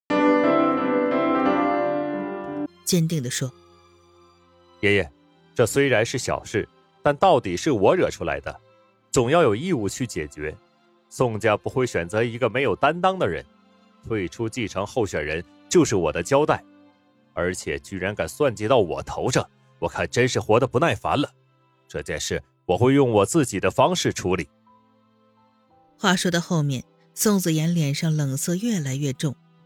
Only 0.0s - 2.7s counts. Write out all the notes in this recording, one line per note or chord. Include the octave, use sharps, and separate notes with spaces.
G3 B3 D4
D3 C4 E4
G3 B3 D4
D3 C4 E4
G4
G3 D4 F4
D3
G3
D3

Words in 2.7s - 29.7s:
坚定地说：“爷爷，这虽然是小事，但到底是我惹出来的，总要有义务去解决。宋家不会选择一个没有担当的人，退出继承候选人就是我的交代。而且居然敢算计到我头上，我看真是活得不耐烦了。这件事我会用我自己的方式处理。”话说到后面。宋子言脸上冷色越来越重，